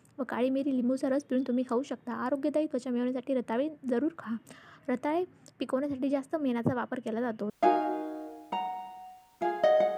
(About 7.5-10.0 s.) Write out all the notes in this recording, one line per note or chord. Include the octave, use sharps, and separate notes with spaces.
D#4 F#4 A#4 F5 G#5
F#5 A#5
F4 G#4 F5 G#5
D#5 F#5
F#5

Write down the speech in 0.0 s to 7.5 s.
व काळी मिरी लिंबूचा रस पिऊन तुम्ही खाऊ शकता. आरोग्यदायी त्वचा मिळवण्यासाठी रताळे जरूर खा. रताळे पिकवण्यासाठी जास्त मेणाचा वापर केला जातो.